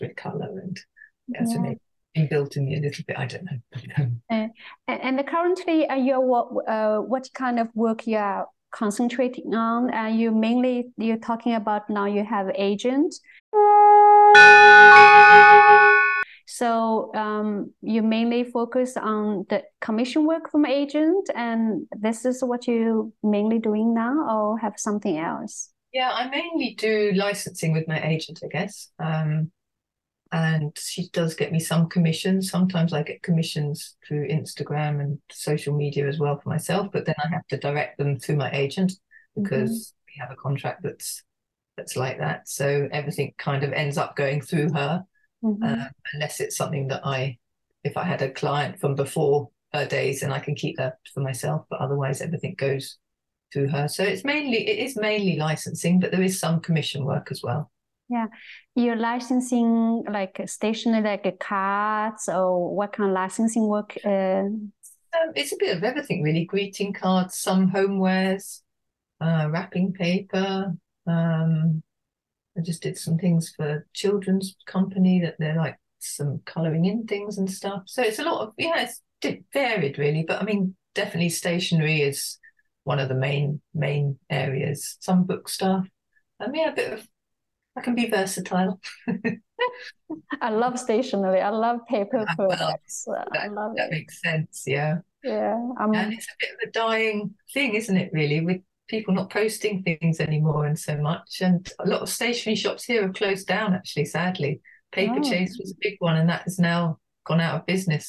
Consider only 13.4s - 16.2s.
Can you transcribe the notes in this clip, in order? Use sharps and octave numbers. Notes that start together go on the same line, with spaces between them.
G#4
F#6 A6 D#7
C#6 C#7